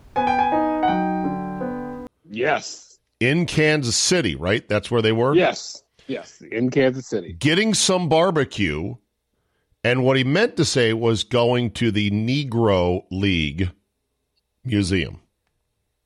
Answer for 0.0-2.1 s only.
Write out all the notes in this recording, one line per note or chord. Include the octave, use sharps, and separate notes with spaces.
B3 G#5
G5
G#5
D#4
F#5
F#3 G5
D3
B3